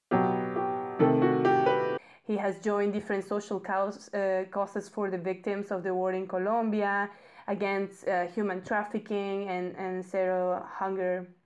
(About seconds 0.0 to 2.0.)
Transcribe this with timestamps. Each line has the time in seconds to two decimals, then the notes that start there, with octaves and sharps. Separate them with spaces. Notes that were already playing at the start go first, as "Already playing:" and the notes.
0.11 B2 F#3 B3 G4
0.56 G4
0.99 C3 D#3 A3 A4
1.22 F#4
1.45 G4
1.66 B4